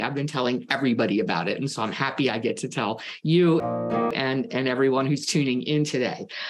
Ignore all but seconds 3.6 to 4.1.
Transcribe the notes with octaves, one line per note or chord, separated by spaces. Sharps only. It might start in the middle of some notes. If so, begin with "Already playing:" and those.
Already playing: A#2 F3 A#3 D#4
D#3 A#3 D#4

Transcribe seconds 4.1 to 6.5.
and and everyone who's tuning in today.